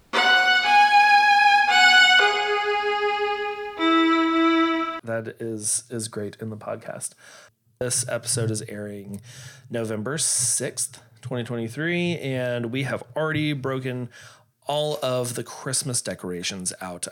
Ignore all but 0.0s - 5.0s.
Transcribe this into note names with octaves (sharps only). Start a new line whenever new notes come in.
F#5
G#5
F#5
G#4
E4
E4